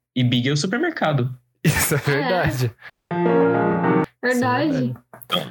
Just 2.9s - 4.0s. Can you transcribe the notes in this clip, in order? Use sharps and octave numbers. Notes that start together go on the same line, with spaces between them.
F3
A#3 C#4
A#2
F3 G#3
F2
C3 D#3 F#3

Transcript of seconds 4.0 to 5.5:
Verdade. Isso é verdade.